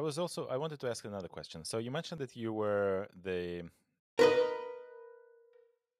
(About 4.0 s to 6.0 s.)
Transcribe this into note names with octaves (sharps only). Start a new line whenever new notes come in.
A#4 B4 D#5